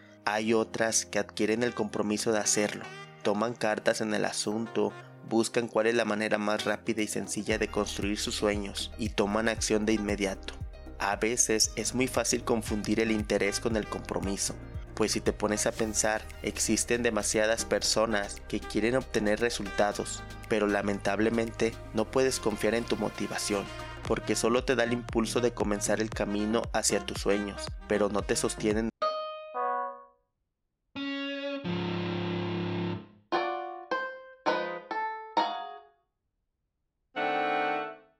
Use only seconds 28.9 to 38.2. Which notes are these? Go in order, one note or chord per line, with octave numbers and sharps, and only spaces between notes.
D#5
B3 C#5
C#4
G#2 F3
F4 F#4 G#4 D5
C5
F3 G#3 D#4 B4
A4
F#4 G#4 F5 A#5
D#3 A3 C4 D4 F#5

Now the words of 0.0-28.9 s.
hay otras que adquieren el compromiso de hacerlo, toman cartas en el asunto, buscan cuál es la manera más rápida y sencilla de construir sus sueños y toman acción de inmediato. A veces es muy fácil confundir el interés con el compromiso, pues si te pones a pensar, existen demasiadas personas que quieren obtener resultados, pero lamentablemente no puedes confiar en tu motivación, porque solo te da el impulso de comenzar el camino hacia tus sueños, pero no te sostienen